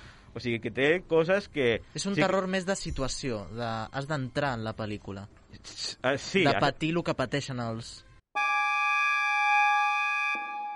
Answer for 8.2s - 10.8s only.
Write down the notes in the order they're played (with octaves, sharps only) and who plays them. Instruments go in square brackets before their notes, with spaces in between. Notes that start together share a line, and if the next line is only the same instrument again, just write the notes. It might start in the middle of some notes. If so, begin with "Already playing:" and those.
[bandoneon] G#5 D6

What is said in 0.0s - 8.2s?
O sigui, que té coses que... És un sí, terror més de situació, de... has d'entrar en la pel·lícula. Uh, sí, de patir el que pateixen els...